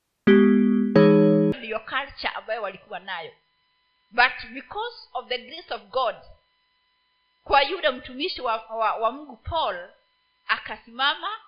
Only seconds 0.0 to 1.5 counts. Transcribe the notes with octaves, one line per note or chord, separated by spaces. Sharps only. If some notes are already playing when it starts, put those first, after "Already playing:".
G#3 B3 G4
E3 G#3 D#4 G#4 C#5